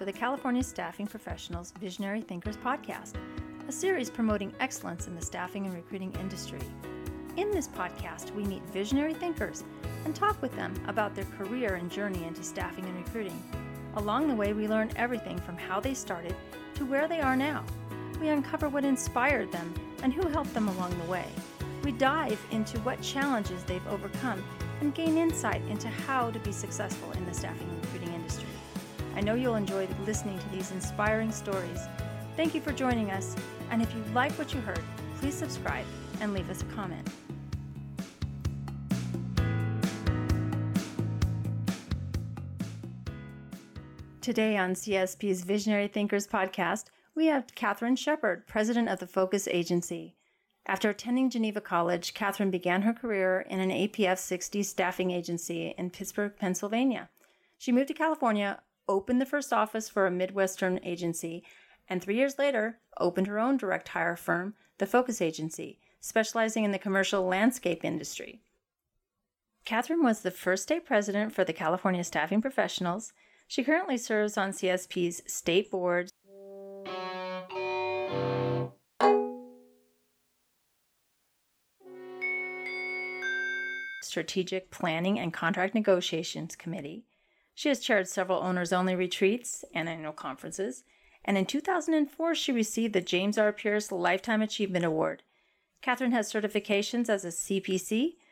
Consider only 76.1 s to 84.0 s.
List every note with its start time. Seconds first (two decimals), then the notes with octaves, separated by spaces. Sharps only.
76.27 G3
76.87 F#4 C#5
77.51 F#4 D5 A#5
78.08 G2 C3 F4
79.01 B3 G#4
81.82 C#3 C4 F#4
82.22 C#7
82.66 C7
83.22 G6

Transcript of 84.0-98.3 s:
Strategic Planning and Contract Negotiations Committee she has chaired several owners only retreats and annual conferences, and in 2004 she received the James R. Pierce Lifetime Achievement Award. Katherine has certifications as a CPC,